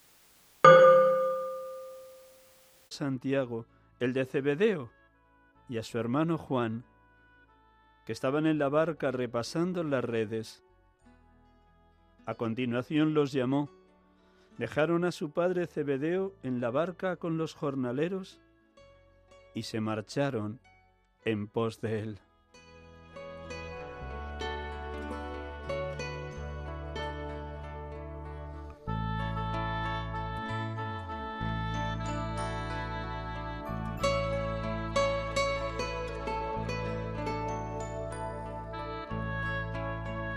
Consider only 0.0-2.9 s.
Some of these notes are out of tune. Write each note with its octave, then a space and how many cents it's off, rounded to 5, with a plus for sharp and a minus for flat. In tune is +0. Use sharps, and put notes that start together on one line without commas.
C5 +0 D6 +40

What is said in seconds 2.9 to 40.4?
Santiago, el de Cebedeo, y a su hermano Juan, que estaban en la barca repasando las redes. A continuación los llamó. Dejaron a su padre Zebedeo en la barca con los jornaleros y se marcharon en pos de Él.